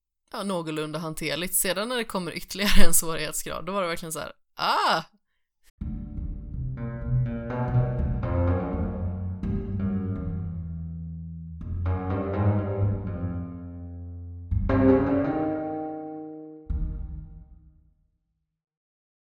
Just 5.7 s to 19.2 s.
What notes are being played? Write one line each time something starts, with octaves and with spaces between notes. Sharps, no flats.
D3
D3
C3
A#2
B2
A#2
B2
B2
A#2
E2
F2
F#2
F2
F#2
G2
F#2
E2
F2
F#2
G2
G#2
G2
F#2
F2
G2
C3
C#3
D3
D#3
D#3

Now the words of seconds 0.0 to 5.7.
ja, någorlunda hanterligt. Sedan när det kommer ytterligare en svårighetsgrad, då var det verkligen så här, ah!